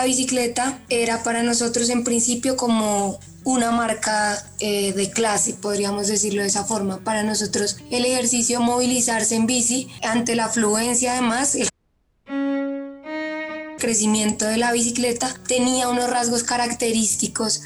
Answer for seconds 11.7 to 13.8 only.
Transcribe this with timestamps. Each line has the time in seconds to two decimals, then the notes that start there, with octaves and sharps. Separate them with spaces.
12.27 C#4
13.06 D#4